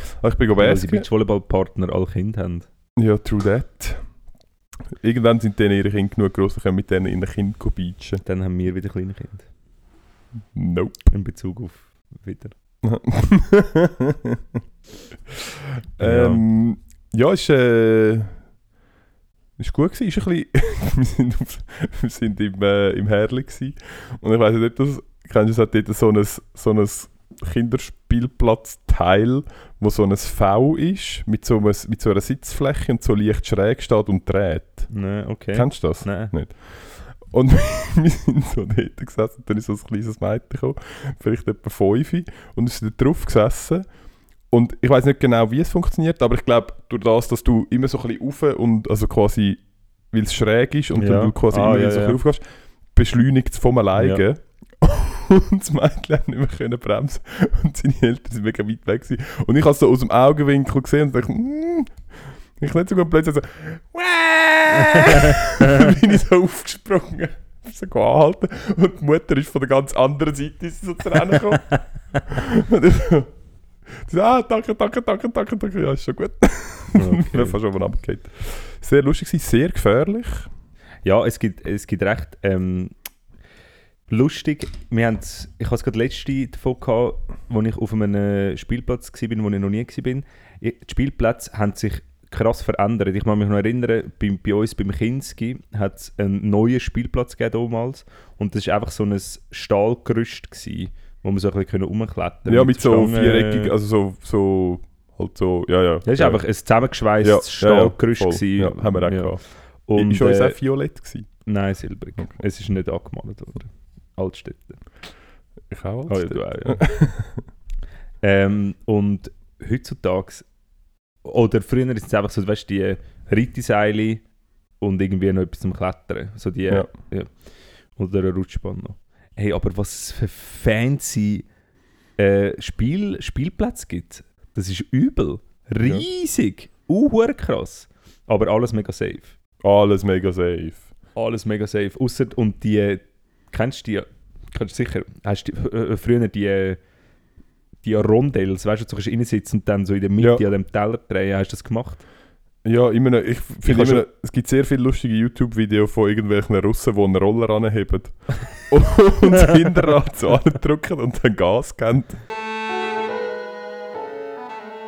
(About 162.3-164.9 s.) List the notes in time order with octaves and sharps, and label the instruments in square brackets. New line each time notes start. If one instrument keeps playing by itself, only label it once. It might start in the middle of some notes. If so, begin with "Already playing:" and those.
Already playing: [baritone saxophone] A3 [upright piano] A4
[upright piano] F#4
G#4
A4
[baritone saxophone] G#3 [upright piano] B4
[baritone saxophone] C#3 [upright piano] A4
[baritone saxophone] B3
A3
G#3
A3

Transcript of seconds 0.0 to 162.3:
Aber ich bin Weil die. Beachvolleyballpartner alle Kinder haben. Ja, true that. Irgendwann sind dann ihre Kinder genug groß, können mit denen ihren Kind go beachen. Dann haben wir wieder kleine Kinder. Nope. In Bezug auf wieder. ähm, ja, ist, äh, ist gut gewesen. Ist ein bisschen, wir sind, auf, wir sind im, äh, im Herrli gewesen. Und ich weiss nicht, das, kennst du dort so ein, so ein Kinderspielplatzteil, wo so ein V ist, mit so, einem, mit so einer Sitzfläche und so leicht schräg steht und dreht. Nein, okay. Kennst du das? Nein. Nicht. Und wir sind so dort gesessen, und dann ist so ein kleines Mädchen gekommen, vielleicht etwa fünf, und ist dort drauf gesessen. Und ich weiß nicht genau, wie es funktioniert, aber ich glaube, durch das, dass du immer so ein bisschen rauf und also quasi, weil es schräg ist und Ja. dann du quasi Ah, immer ja, so ein ja. bisschen raufgehst, beschleunigt es vom alleine. Und das Mädchen hat nicht mehr können bremsen und seine Eltern sind mega weit weg gewesen. Und ich habe es so aus dem Augenwinkel gesehen und dachte, mm, ich nicht so gut plötzlich so, bin ich so aufgesprungen, so angehalten und die Mutter ist von der ganz anderen Seite so zu rennen gekommen. ah, danke, danke, danke, danke, danke, ja, ist schon gut. Okay. fast oben runtergefallen. Sehr lustig, sehr gefährlich. Ja, es gibt, es gibt recht ähm, lustig. Wir haben's, ich hatte es gerade letzte davon gehabt, als ich auf einem Spielplatz war, wo ich noch nie war. Die Spielplätze haben sich krass verändert. Ich kann mich noch erinnern, bei, bei uns beim Kinski hat es einen neuen Spielplatz gegeben damals. Und das war einfach so ein Stahlgerüst, gewesen, wo man so ein bisschen rumklettern Ja, mit so Stangen. viereckig, also so, so, halt so, ja, ja. Das war ja. einfach ein zusammengeschweißtes ja, Stahlgerüst. voll. gewesen. Ja, haben wir auch Ja. gehabt. Und, ist äh, auch violett gewesen? Nein, silbrig. Okay. Es ist nicht angemalt worden. Altstädte. Ich auch. Oh, ja, du auch, ja. ähm, und heutzutage, oder früher ist es einfach so, weißt du, die Reiteseile und irgendwie noch etwas zum Klettern. So die, Ja. ja. Oder eine Rutschbahn noch. Hey, aber was es für fancy äh, Spiel, Spielplätze gibt, das ist übel. Riesig. Uh, krass. Aber alles mega safe. Alles mega safe. Alles mega safe. Ausser, und die, kennst du die, kennst du sicher, hast du äh, früher die, die Rondels, weißt du, du kannst reinsitzen und dann so in der Mitte Ja. an dem Teller drehen, hast du das gemacht? Ja, immer noch, ich finde immer noch, es gibt sehr viele lustige YouTube-Videos von irgendwelchen Russen, die einen Roller anheben und das Hinterrad so andrücken und dann Gas geben.